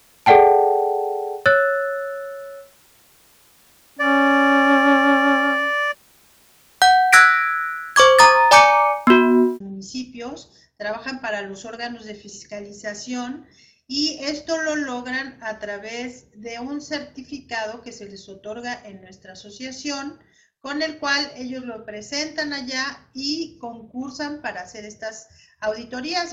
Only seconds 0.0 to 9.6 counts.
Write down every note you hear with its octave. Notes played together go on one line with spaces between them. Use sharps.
G#4 A4 D5 F#5 G5 A5
C#5 E6 F#6 A6
C#4 D5
F#5 G6
E6 F#6 G#6 A#6 B6 D7
C5 C#6 D6 G#6
A#5 D#6 A6
D5 G#5 A#5 D6 G6 C#7
B3 F#4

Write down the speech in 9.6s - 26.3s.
municipios, trabajan para los órganos de fiscalización y esto lo logran a través de un certificado que se les otorga en nuestra asociación, con el cual ellos lo presentan allá y concursan para hacer estas auditorías.